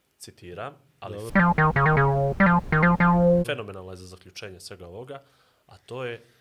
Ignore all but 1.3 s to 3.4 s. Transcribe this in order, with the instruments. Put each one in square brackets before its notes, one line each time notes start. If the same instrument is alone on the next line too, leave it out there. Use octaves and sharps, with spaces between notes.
[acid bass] G3
F3
D#3
C#3
D#3
C#3
G3
F3
D#3
F3
F3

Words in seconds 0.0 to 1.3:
citiram, ali Dobro.